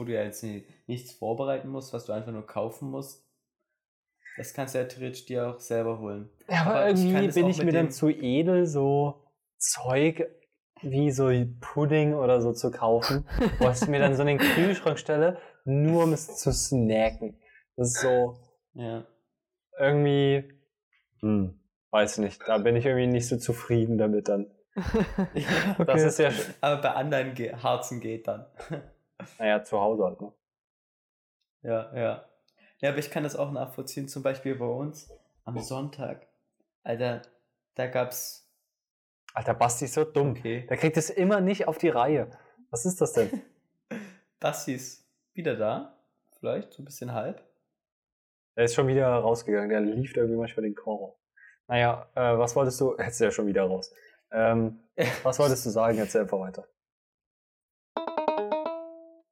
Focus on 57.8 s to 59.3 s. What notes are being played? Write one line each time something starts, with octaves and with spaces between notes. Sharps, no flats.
E4
E4
D#4
D#4
G#3
D#4
E4